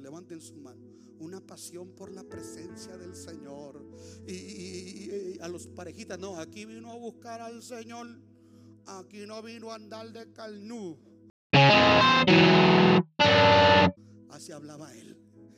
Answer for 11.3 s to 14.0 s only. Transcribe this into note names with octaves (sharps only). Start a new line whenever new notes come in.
C#3 C#4
F2 G#3
E2 C5
E3 F#3
F#2 D4